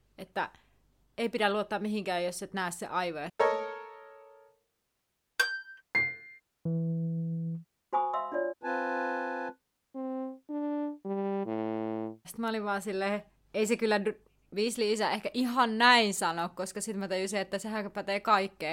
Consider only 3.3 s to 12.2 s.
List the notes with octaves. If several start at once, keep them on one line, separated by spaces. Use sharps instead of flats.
A4 A#4 C#5 D#5
G6
C7
E3
F#4 C5 G#5 B5 C#6 D#6
E5 F5 C6 E6
D4 F4 C#5 D5
C4 F4 B4 G#5 A5
C4
D4
G3
A2